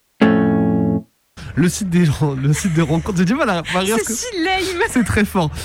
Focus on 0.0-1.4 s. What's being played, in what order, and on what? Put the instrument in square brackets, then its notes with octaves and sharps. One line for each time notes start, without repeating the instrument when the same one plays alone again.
[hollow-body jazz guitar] F2 A2 A3 C#4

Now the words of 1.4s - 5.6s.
Le site des gens, le site de rencontre. J'ai du C'est si lame c'est très fort.